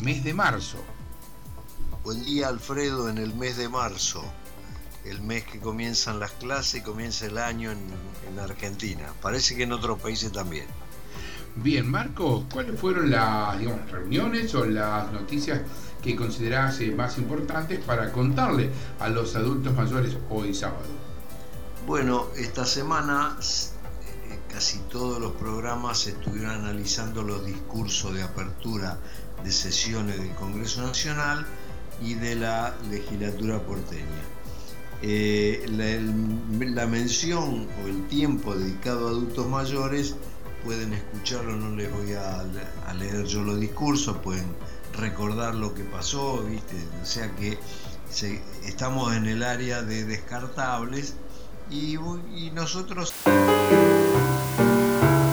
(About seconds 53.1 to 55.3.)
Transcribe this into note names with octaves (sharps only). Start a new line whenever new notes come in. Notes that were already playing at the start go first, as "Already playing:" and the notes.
G2 C5
G#4
E3 G3
C2
A#2 G3
C#2 E4